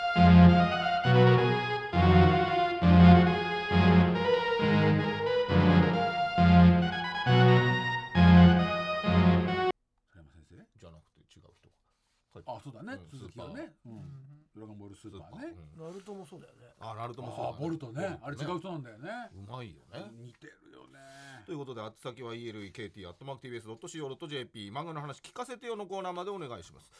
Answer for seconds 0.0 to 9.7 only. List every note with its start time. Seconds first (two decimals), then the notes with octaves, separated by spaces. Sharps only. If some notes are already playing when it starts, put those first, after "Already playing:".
Already playing: F5
0.16 F2 F3 G#3
0.49 F5
0.60 D#5
0.72 F#5
0.82 F5
1.04 B2 F#3 F#5
1.15 B4
1.27 A#4
1.38 G#4
1.93 F2 D#3 F#3 F4
2.02 F#4
2.11 F4
2.21 F#4
2.30 F4
2.39 F#4
2.48 F4
2.82 F2 F3 G#3 D4
3.00 F#4
3.04 F4
3.15 F#4
3.27 G#4
3.71 F#2 F3 G#3
4.15 A#4
4.25 B4
4.34 A#4
4.59 G#2 D#3 G#3
4.99 G#4
5.04 A#4
5.26 B4
5.49 F#2 D3 F3 G#3 B4
5.59 B4
5.70 G#4
5.82 A#4
5.93 F5
6.38 F2 F3 G#3
6.82 F#5
6.92 G#5
7.04 B5
7.15 G#5
7.26 B2 F#3 F#5
7.48 A#5
8.15 F2 F3 G#3 G#5
8.37 F#5
8.59 D#5
9.04 F#2 F3 G#3
9.48 F#4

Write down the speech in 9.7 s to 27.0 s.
鳥山先生？じゃなくて違う人があそうだね、うん。続きはね、ううん。ん、ドラゴンボールスーパーね。うん。ナルトもそうだよね。あナルトもそうだあボルトね。あれ違う人なんだよね。うまいよね。似てるよね。ということで、あつ先は elekt.tbs.co.jp 漫画の話聞かせてよのコーナーまでお願いします。